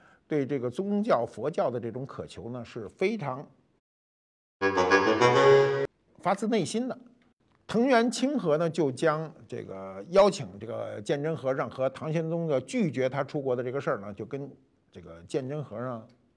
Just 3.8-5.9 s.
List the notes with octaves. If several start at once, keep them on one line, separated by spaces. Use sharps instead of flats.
G2
F#2
G2
A2
B2
C#3